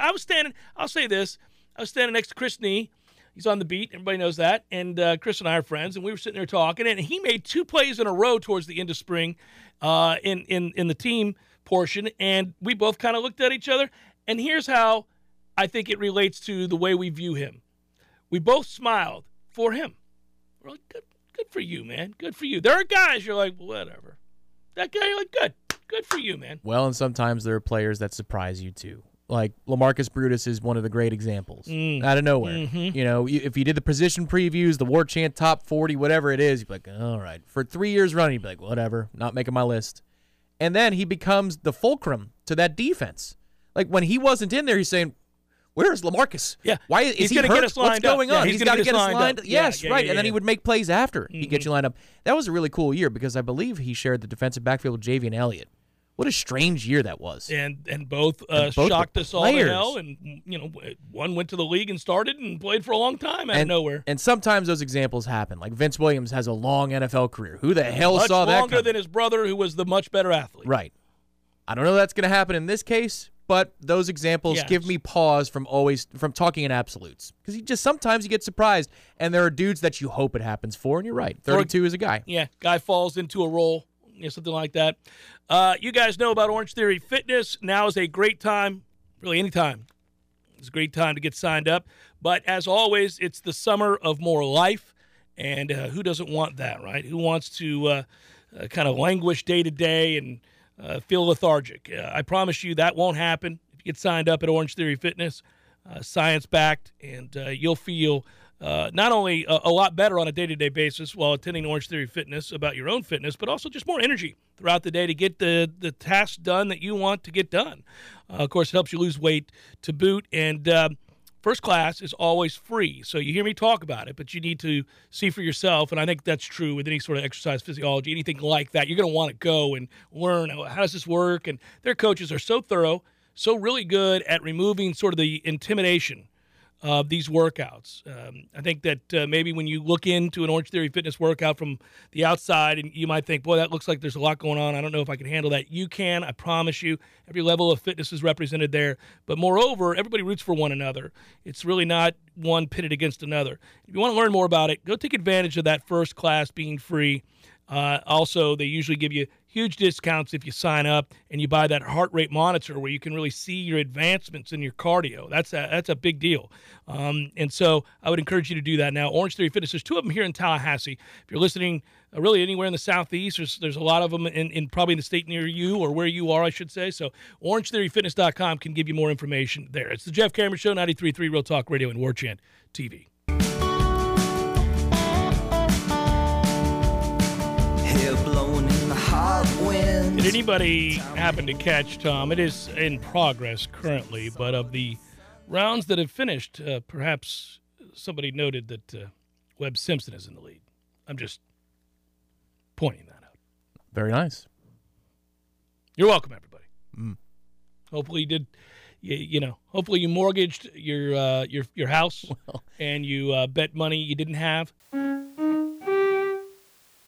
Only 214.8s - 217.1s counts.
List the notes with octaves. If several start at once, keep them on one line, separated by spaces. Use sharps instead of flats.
C#4
D#4
G4